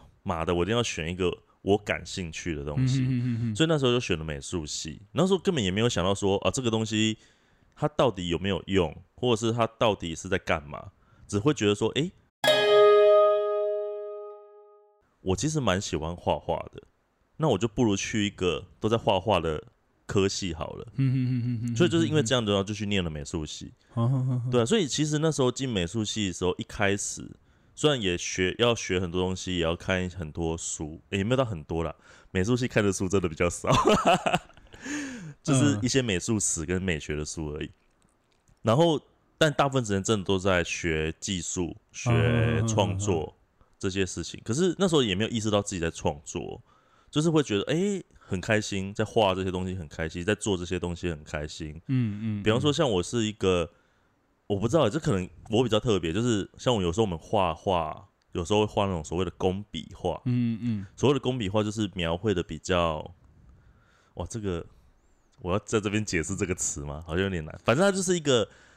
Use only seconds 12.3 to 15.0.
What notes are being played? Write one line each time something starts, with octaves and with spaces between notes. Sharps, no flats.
G#4 D#5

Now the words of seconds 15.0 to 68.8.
我其实蛮喜欢画画的，那我就不如去一个都在画画的科系好了。嗯嗯嗯所以就是因为这样，然后就去念了美术系。样，对啊，所以其实那时候进美术系的时候，一开始虽然也学要学很多东西，也要看很多书，诶也没有到很多啦。美术系看的书真的比较少，就是一些美术史跟美学的书而已。然后，但大部分时间真的都在学技术、学创作这些事情。可是那时候也没有意识到自己在创作，就是会觉得诶很开心，在画这些东西很开心，在做这些东西很开心。嗯嗯，比方说，像我是一个，我不知道，这可能我比较特别，就是像我有时候我们画画，有时候会画那种所谓的工笔画。嗯嗯所谓的工笔画就是描绘的比较，哇，这个我要在这边解释这个词吗？好像有点难。反正它就是一个，